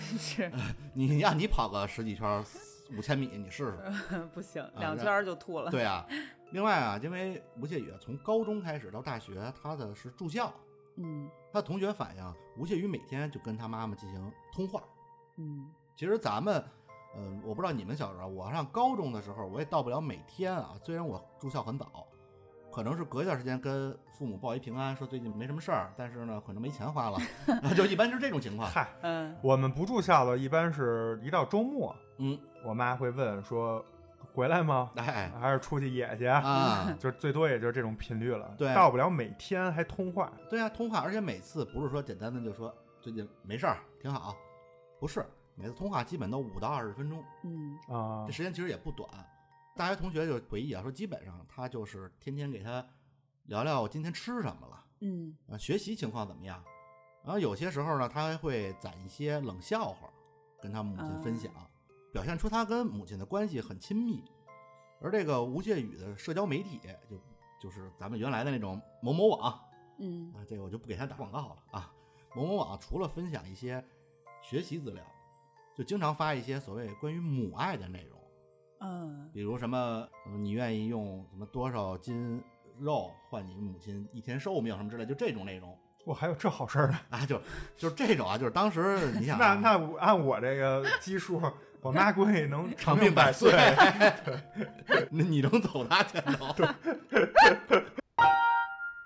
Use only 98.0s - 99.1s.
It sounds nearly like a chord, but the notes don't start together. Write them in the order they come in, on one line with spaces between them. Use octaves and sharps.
A#5 F6 G5